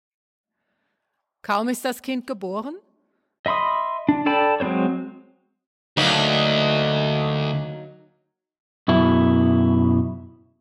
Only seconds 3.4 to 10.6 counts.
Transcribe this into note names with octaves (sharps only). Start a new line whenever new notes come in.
D#5 E5 B5 C6 D#6
D4
A4 D5 G5 A5 B5
F#3 G#3 C4 C5 C#5
D2 F#3 A#3 D#4
F#2 B2 E4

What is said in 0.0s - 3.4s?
Kaum ist das Kind geboren,